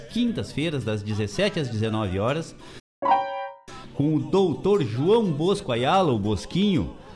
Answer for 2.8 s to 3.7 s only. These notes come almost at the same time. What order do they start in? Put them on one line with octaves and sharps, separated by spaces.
C#5 B5 A#5 G5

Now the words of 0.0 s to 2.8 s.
quintas-feiras, das 17 às 19 horas,